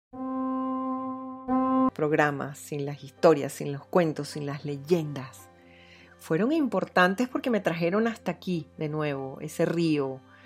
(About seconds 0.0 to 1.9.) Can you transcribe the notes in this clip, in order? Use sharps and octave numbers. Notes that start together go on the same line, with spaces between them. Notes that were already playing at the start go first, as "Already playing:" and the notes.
C4
C4